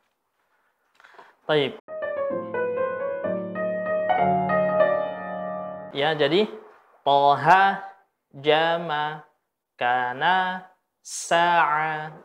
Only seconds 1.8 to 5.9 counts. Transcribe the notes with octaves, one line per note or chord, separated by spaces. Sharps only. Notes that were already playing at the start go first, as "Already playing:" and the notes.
D#5
D5
C#5
A2 F3 C5
B4
C5
C#5
A2 F#3 D5
D#5
D#5
F#5
F#2 D3 F#3 F5
D#5
D#5
D5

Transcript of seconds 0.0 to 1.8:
Baik,